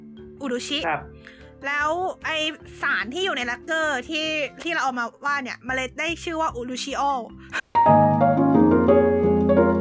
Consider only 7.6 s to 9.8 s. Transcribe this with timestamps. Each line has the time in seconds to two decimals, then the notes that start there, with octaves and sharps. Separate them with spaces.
7.75 A#5
7.86 G#2 D#3 A#3 D#5 G#5
8.21 C#5 F5
8.37 C#4 F4
8.54 F2 F3 A#3 D#4 G#4
8.71 F4 A#4
8.88 G#4 C#5
9.23 F2 F3 G#3
9.49 C#5
9.57 F4 A#4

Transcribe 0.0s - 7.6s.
อุรุชิครับแล้วไอสารที่อยู่ในแลกเกอร์ที่ ที่เราเอามาวาดเนี่ยมันเลยได้ชื่อว่า urushiol